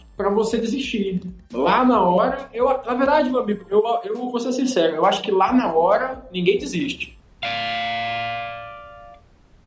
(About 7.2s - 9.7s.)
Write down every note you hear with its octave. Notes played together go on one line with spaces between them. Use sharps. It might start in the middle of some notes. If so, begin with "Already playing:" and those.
D5 F5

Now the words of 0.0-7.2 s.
para você desistir. Lá na hora, eu, na verdade, meu amigo, eu, eu vou ser sincero, eu acho que lá na hora ninguém desiste.